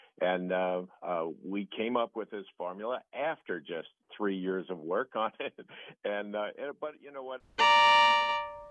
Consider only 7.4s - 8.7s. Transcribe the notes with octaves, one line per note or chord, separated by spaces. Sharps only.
D5 A#5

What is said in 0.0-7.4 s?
And uh, uh, we came up with this formula after just three years of work on it. And, uh, and but you know what?